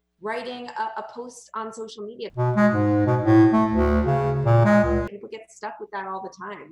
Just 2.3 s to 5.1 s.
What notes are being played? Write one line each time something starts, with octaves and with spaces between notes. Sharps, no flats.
B2
G#3
G#2
B2
A2
A3
D2
C#3
A#2
G#3
C#2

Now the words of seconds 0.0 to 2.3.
writing a, a post on social media.